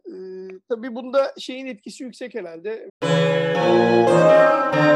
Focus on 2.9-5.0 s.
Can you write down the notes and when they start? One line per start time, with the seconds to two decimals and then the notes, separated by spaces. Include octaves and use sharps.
3.02 C#3 E3 B4
3.55 A#2 F3 G#5
4.07 E2 C#4 D#4 C5
4.29 C4
4.72 D3 C4 A#5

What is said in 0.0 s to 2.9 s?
Ee, tabii bunda şeyin etkisi yüksek herhalde.